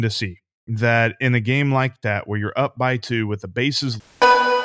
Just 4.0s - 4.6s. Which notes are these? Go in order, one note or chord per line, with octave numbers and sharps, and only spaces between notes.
B3 B4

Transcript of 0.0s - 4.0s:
to see that in a game like that where you're up by two with the bases